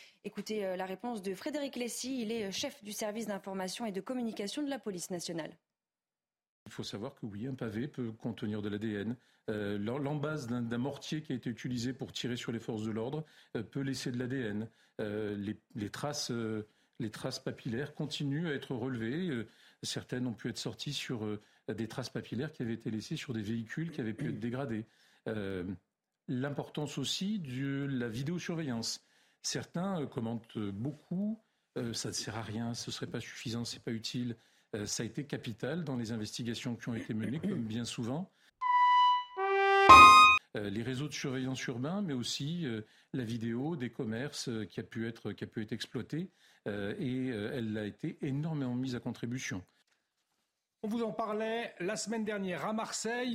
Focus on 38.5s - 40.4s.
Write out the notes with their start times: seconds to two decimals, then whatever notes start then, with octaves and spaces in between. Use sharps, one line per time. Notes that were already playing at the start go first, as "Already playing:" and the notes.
38.63 B5
39.39 G4
39.89 C6 D#6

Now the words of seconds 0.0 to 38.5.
Écoutez euh, la réponse de Frédéric Lessy, il est euh, chef du service d'information et de communication de la police nationale. Il faut savoir que oui, un pavé peut contenir de l'ADN. Euh, L'embase d'un mortier qui a été utilisé pour tirer sur les forces de l'ordre euh, peut laisser de l'ADN. Euh, les, traces, les traces papillaires continuent à être relevées. certaines ont pu être sorties sur des traces papillaires qui avaient été laissées sur des véhicules qui avaient pu être dégradés. L'importance aussi de la vidéosurveillance. Certains commentent beaucoup. ça ne sert à rien, ce ne serait pas suffisant, ce n'est pas utile. Euh, ça a été capital dans les investigations qui ont été menées, comme bien souvent.